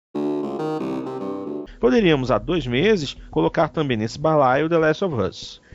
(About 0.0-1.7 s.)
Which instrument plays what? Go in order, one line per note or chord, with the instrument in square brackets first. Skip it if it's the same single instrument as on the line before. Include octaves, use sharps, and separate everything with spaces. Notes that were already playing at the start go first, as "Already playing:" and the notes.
[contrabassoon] D2
C#2
D#3
C2
C3
G2
D2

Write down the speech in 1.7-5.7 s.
Poderíamos, há dois meses, colocar também nesse balaio The Last of Us.